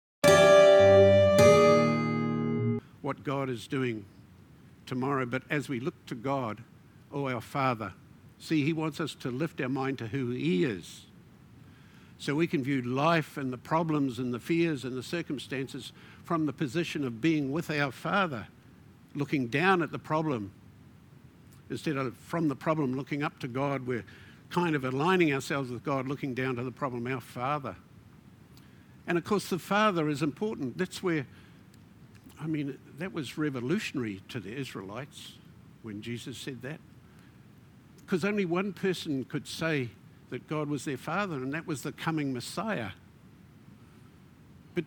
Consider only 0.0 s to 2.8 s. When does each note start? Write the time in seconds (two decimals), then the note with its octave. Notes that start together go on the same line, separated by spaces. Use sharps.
0.24 C#4 G4 D5 E5
0.79 G2
1.38 A#2 D#3 G#4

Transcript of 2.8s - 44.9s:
what God is doing tomorrow. But as we look to God, oh, our Father, see, He wants us to lift our mind to who He is. So we can view life and the problems and the fears and the circumstances from the position of being with our Father, looking down at the problem Instead of from the problem looking up to God, we're kind of aligning ourselves with God, looking down to the problem, our Father. And of course, the Father is important. That's where, I mean, that was revolutionary to the Israelites when Jesus said that. Because only one person could say that God was their Father, and that was the coming Messiah. But